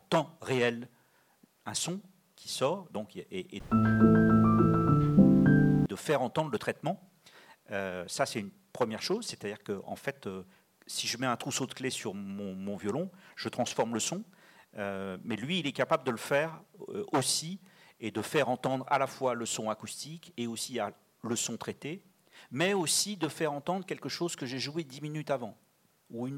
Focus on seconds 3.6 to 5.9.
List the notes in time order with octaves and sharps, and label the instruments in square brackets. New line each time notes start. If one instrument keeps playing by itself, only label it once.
[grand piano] A2 E6
G6
E3 A3 E6
G6
A2 E6
D6
E3 A3 E6
E6
D3 E6
G3 C4 E4
D3 G6